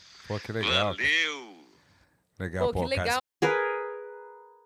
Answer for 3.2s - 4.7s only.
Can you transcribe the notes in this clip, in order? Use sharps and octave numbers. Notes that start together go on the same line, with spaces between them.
G#4 A#4 B4